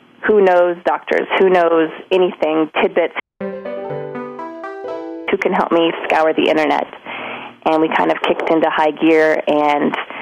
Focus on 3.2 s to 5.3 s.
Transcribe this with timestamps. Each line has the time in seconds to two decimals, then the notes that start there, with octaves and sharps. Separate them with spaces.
3.40 G3 C5
3.53 C5
3.65 B3 D5
3.77 G4
3.85 A4
3.90 D3 B4
4.15 B3
4.39 E4
4.63 G4
4.84 B4
4.88 E4 A4